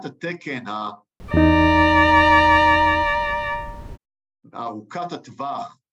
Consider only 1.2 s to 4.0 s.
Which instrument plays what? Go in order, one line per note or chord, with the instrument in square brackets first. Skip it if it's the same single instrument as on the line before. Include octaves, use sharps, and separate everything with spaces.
[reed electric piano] E2 D#4 [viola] D5 A#5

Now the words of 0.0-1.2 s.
התקן